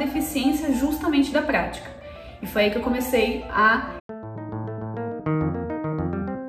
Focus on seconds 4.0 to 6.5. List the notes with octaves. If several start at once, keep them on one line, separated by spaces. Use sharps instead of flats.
A3
A2
D#4
A2
A3
A2
A#3
D#4
D#3
F2
A#3
D#4
D#3
F2
G3
C4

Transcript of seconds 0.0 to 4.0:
deficiência justamente da prática. E foi aí que eu comecei a